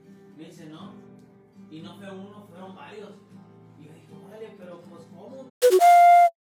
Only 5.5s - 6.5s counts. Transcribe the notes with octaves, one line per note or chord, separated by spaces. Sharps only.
B4
F#4
F5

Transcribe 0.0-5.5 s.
Me dice, no. Y no fue uno, fueron varios. Y yo dije, vale, pero pues ¿cómo?